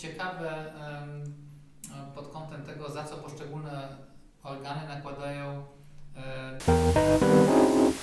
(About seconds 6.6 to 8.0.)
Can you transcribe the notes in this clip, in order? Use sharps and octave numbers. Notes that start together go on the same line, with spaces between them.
E2 A#4 G5
G1 D#4 B4 A#5
D#3 G3 B3 C4 G4 B4
C4 C#4 D#4 E4 F#4 G#4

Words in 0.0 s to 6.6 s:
ciekawe pod kątem tego, za co poszczególne organy nakładają e,